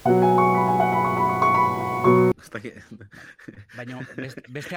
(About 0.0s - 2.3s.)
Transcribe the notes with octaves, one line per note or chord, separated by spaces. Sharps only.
B2 F#3 F#5
G#5
C#6
B5
G#5
F#5
B5
C#6
B5
C#6
C#6
B5
B2 F#3 C#6